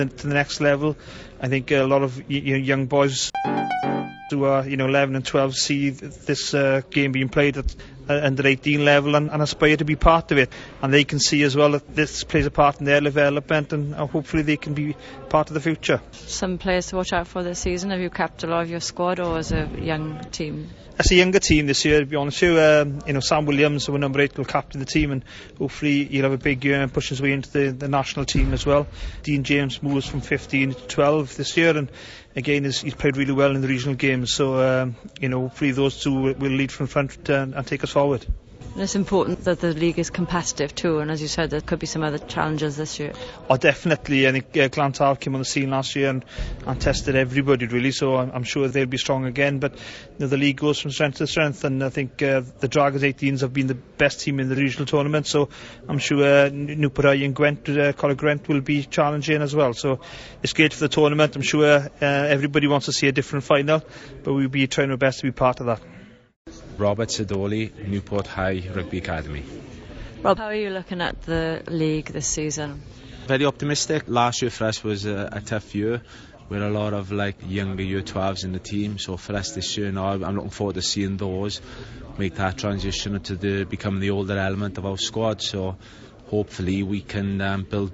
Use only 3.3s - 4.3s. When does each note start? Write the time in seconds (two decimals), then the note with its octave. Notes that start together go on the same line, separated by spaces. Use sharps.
3.35 G5
3.44 C#3 F#3 A#3 D4 G#5
3.57 G5
3.71 F#5
3.83 C#3 F#3 A#3 D4 G5